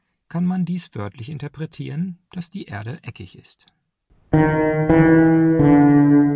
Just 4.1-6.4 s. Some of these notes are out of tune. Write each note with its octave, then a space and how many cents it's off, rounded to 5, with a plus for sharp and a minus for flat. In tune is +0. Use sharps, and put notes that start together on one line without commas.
D#3 -5
E3 -25
D3 -30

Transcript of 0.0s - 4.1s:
kann man dies wörtlich interpretieren, dass die Erde eckig ist.